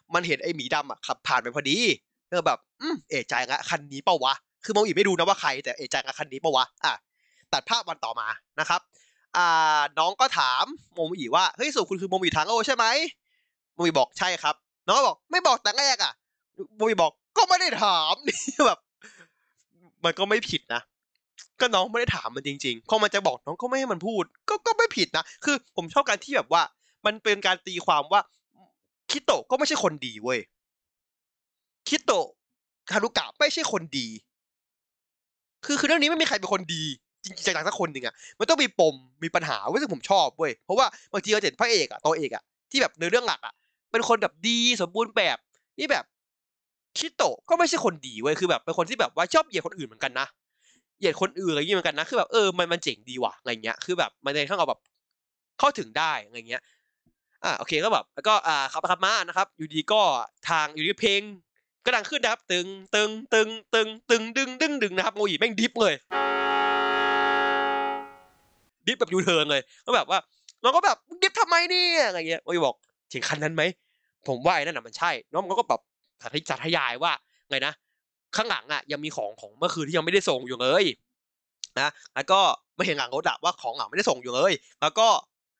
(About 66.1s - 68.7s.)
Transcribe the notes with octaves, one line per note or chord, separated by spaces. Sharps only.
F#3 A3 C#4 G#4